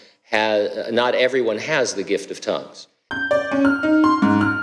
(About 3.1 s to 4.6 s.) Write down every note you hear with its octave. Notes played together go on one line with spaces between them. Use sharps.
G6
D5
C#4
F6
D#4
C6
G#2
F6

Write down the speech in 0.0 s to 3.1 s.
has, not everyone has the gift of tongues.